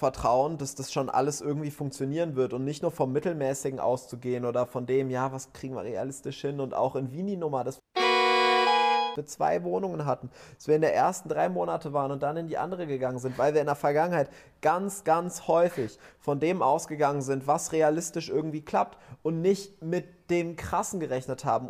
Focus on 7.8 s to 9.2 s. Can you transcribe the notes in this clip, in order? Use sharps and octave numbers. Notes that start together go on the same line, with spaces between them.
A#3 F#4 B4
G#5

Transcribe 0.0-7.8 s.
vertrauen, dass das schon alles irgendwie funktionieren wird und nicht nur vom Mittelmäßigen auszugehen oder von dem, ja, was kriegen wir realistisch hin und auch in Wien die Nummer, dass